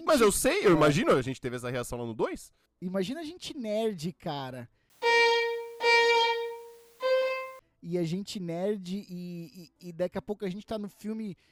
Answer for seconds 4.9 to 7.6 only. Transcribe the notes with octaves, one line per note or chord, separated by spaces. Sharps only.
A#4
A#4
C5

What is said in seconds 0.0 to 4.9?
Mas eu sei, eu é. imagino, a gente teve essa reação lá no 2. Imagina a gente nerd, cara.